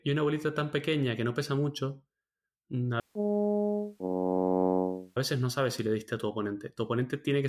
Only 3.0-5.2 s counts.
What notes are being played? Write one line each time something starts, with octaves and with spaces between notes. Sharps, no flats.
G#3
F#2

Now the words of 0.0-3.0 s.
y una bolita tan pequeña que no pesa mucho, a